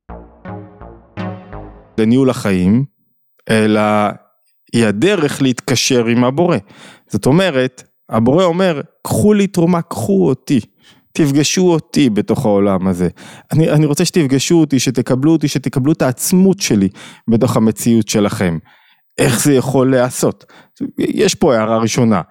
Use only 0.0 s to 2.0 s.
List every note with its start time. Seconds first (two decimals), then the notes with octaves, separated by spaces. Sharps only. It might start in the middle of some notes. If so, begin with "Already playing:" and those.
0.09 A#1
0.45 G#2 F#3
0.81 A#1
1.17 G#2 F#3
1.53 G#1